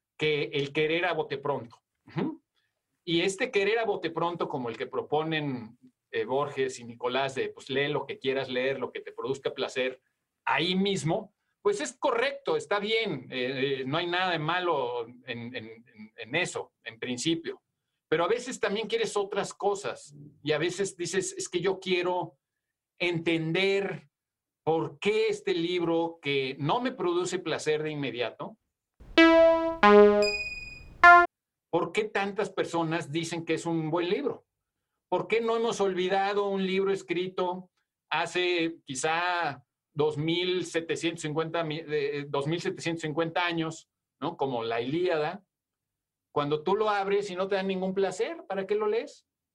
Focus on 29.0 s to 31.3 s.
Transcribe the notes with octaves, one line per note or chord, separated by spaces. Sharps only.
E4
G#3
D#7
F4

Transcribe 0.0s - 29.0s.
que el querer a bote pronto. Y este querer a bote pronto, como el que proponen eh, Borges y Nicolás, de pues lee lo que quieras leer, lo que te produzca placer, ahí mismo, pues es correcto, está bien, eh, eh, no hay nada de malo en, eso, en principio. Pero a veces también quieres otras cosas y a veces dices, es que yo quiero entender por qué este libro que no me produce placer de inmediato,